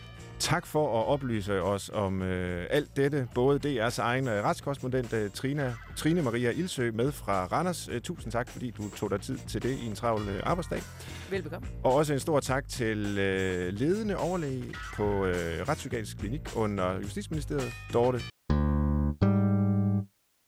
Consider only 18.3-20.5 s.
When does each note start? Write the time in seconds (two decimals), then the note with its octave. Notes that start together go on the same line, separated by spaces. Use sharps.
18.50 D2
19.21 G#2 G3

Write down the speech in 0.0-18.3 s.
Tak for at oplyse os om øh, alt dette, både DR's egen øh, retskorrespondent øh, Trine, Trine Maria Ilsø med fra Randers. Øh, tusind tak, fordi du tog dig tid til det i en travl øh, arbejdsdag. Velbekomme. Og også en stor tak til øh, ledende overlæge på øh, Retspsykiatrisk Klinik under Justitsministeriet, Dorte